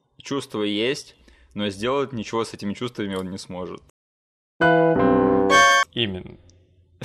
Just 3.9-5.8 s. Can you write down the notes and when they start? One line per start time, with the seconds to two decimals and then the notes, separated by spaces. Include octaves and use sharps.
4.61 E3 B4 F5 F#6
4.95 B1 G2 C4
5.50 C#5 F5 C#6 G6 A6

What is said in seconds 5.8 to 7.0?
Именно.